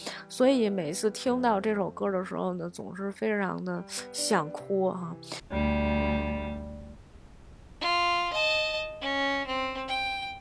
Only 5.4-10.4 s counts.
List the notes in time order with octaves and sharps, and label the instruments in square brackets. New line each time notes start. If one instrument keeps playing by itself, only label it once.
[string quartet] D2 G3
[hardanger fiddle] F4
D#5 A5
C#4
C4
G5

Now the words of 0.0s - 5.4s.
所以每次听到这首歌的时候呢，总是非常的想哭哈。